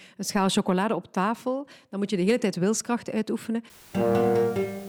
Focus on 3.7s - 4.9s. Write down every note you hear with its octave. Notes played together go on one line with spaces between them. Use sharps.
A#2 G3
B3
A#3
G3